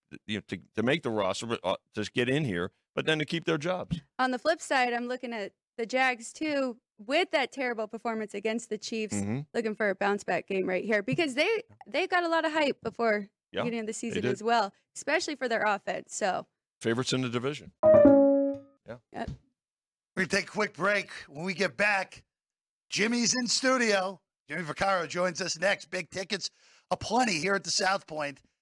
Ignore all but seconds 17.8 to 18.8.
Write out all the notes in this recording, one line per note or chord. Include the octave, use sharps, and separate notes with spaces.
D#5
D5
C#4